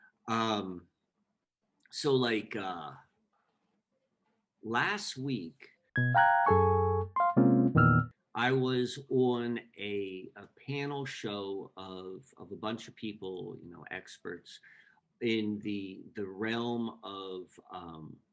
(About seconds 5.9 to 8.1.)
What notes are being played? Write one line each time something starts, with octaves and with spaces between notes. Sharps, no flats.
B2 G#6
F5 G5 A#5 F#6 G#6
F#2 G#4 A4 G#5 C#6
F5 C6
C3 G#3 A#3 C4 C#4 F4
E2 A#2 D#3 B3 E6 F6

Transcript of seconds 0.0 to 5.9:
Um, so like uh, last week,